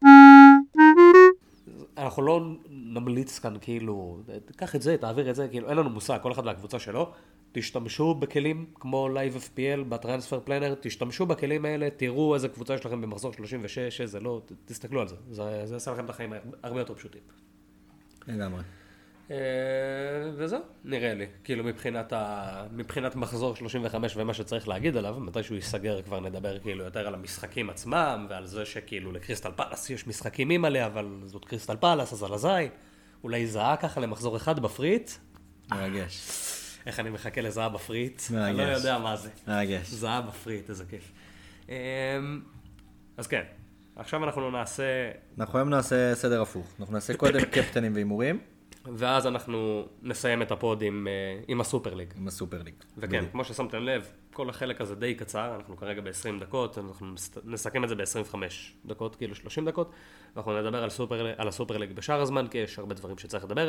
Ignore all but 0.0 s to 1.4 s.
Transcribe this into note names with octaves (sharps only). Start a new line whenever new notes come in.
C#4
D#4
F4
F#4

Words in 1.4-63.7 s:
אנחנו לא נמליץ כאן כאילו, קח את זה, תעביר את זה, כאילו אין לנו מושג, כל אחד והקבוצה שלו. תשתמשו בכלים כמו Live FPL בטרנספר פלנר, תשתמשו בכלים האלה, תראו איזה קבוצה יש לכם במחזור 36, איזה לא, תסתכלו על זה, זה, זה יעשה לכם את החיים הרבה יותר פשוטים. לגמרי. אה, וזהו, נראה לי. כאילו מבחינת, ה... מבחינת מחזור 35 ומה שצריך להגיד עליו, מתי שהוא ייסגר כבר נדבר כאילו יותר על המשחקים עצמם, ועל זה שכאילו לקריסטל פלאס יש משחקים אימא'לה, אבל זאת קריסטל פלאס, אז על הזין. אולי זאהה ככה למחזור אחד ב free hit. מרגש. איך אני מחכה לזאהה ב free hit. מרגש. אני לא יודע מה זה. מרגש. זאהה ב free hit, איזה כיף. אמ, אז כן, עכשיו אנחנו נעשה, אנחנו היום נעשה סדר הפוך. אנחנו נעשה קודם קפטנים והימורים ואז אנחנו נסיים את ה pod עם, אה, עם הסופר ליג. עם הסופר ליג. וכן, כמו ששמתם לב, כל החלק הזה די קצר, אנחנו כרגע ב-20 דקות, אנחנו נס- נסכם את זה ב-25 דקות, כאילו 30 דקות, ואנחנו נדבר על, סופר, על הסופר ליג בשאר הזמן, כי יש הרבה דברים שצריך לדבר